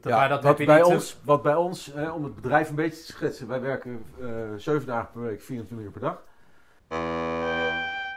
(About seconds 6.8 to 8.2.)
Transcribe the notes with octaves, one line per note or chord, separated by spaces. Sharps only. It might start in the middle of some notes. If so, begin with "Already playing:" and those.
E2
G5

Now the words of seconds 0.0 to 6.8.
Ja, dat wat, bij niet. eh, ons, wat bij ons, hè, om het bedrijf een beetje te schetsen, wij werken eh 7 dagen per week, 24 uur per dag.